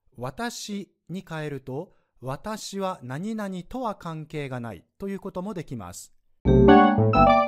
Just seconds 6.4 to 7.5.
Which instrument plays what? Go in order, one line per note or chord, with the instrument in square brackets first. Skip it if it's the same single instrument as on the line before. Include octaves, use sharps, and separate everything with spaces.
[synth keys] B1 C3 [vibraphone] A3 G4
[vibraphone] G#3 A#3 G5 [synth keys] D4 C#5 F#5
[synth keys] A2
[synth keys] G1 B3 E6 [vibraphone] A#3 E5 G5
[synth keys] D5 D6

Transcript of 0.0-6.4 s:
私に変えると、私は何々とは関係がないということもできます。